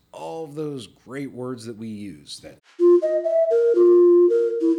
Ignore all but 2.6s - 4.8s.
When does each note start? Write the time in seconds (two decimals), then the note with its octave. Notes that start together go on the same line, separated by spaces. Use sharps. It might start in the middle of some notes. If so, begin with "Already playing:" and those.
2.80 F4
3.02 D#5
3.24 E5
3.51 A#4
3.75 F4
4.30 A#4
4.61 E4